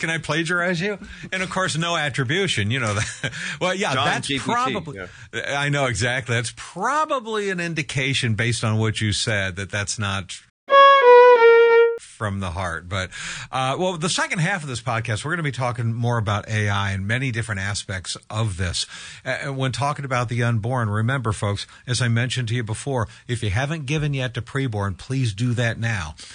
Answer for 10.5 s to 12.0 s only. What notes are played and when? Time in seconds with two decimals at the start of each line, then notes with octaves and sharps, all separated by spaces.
10.70 C#5
11.04 B4
11.38 A#4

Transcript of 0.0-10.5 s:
Can I plagiarize you? And of course, no attribution. You know that. Well, yeah, John that's GPT, probably. I know exactly. That's probably an indication based on what you said that that's not